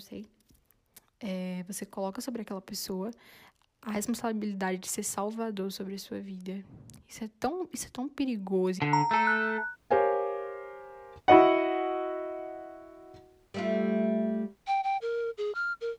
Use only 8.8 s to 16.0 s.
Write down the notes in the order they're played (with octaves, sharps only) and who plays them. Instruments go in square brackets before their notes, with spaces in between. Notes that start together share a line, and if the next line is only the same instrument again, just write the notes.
[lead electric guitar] D3
[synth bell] A#5
[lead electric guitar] A3 A4
[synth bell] F#6
[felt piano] G4 A#4 C5 C#5 F5 G#5
[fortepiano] E4 F#4 D#5 F#5
[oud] G3 A3 F4
[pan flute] G5
G5
A#4
G#4
F6
A#4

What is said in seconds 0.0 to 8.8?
sei. É, você coloca sobre aquela pessoa a responsabilidade de ser salvador sobre a sua vida. Isso é tão, isso é tão perigoso